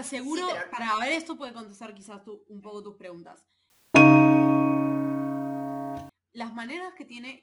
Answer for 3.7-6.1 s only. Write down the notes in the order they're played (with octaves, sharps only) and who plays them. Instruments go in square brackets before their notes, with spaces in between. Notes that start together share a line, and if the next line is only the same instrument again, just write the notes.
[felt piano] C#3 D#4 C#6 D#7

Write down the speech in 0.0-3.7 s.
seguro, Sí, pero- para ver esto puede contestar quizás tú- un poco tus preguntas.